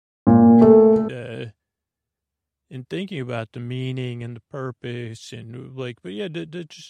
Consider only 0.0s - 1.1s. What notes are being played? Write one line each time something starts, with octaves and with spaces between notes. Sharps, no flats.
A#2
A3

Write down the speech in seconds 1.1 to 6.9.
Uh, and thinking about the meaning and the purpose and like, but yeah, that, that just